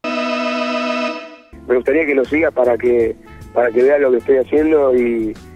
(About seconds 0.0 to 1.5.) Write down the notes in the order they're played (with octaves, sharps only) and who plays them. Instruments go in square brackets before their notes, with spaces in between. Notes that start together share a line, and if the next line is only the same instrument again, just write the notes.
[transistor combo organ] B3 D#4 E5